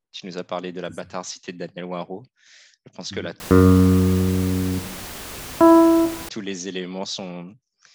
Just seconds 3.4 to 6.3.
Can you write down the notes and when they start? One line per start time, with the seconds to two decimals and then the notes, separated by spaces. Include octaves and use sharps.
3.51 F#2
5.61 E4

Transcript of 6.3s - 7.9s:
tous les éléments sont,